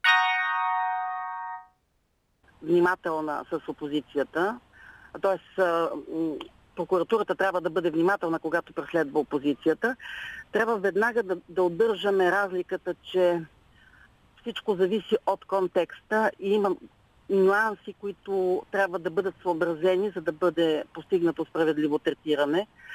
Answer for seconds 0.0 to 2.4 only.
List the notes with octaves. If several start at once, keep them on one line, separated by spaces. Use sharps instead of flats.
F#5 A#5 C#6 D#6 G6 A#6